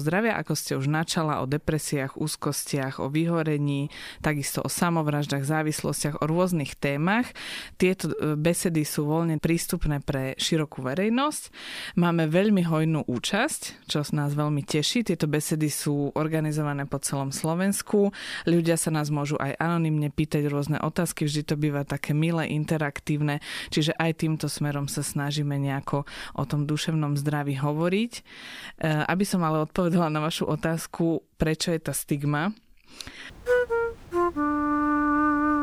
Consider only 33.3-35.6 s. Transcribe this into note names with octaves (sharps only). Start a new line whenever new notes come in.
B4
A#4
F4
D4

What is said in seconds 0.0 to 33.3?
zdravia, ako ste už načala, o depresiách, úzkostiach, o vyhorení, takisto o samovraždách, závislostiach, o rôznych témach. Tieto e, besedy sú voľne prístupné pre širokú verejnosť. Máme veľmi hojnú účasť, čo nás veľmi teší. Tieto besedy sú organizované po celom Slovensku. Ľudia sa nás môžu aj anonymne pýtať rôzne otázky, vždy to býva také milé, interaktívne, čiže aj týmto smerom sa snažíme nejako o tom duševnom zdraví hovoriť. E, aby som ale odpovedala na vašu otázku, prečo je tá stigma.